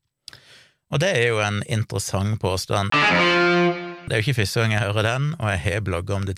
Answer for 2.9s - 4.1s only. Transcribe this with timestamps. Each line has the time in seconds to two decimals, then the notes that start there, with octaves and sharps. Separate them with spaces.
2.94 D3
3.02 G#3
3.10 F2
3.18 F3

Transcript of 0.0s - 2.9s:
Og det er jo en interessant påstand.